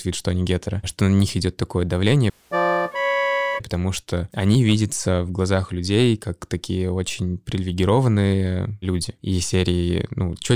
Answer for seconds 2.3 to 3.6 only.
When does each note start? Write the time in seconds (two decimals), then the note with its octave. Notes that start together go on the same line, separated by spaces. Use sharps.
2.52 F3 D5
2.95 C#5 B5